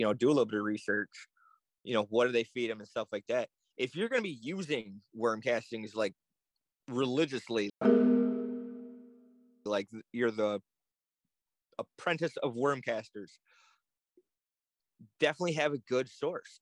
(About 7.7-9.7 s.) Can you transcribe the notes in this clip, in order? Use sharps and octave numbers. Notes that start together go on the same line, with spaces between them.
G#3 A3 B3 G4 G#4 A#4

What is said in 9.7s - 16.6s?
like you're the apprentice of worm casters, definitely have a good source.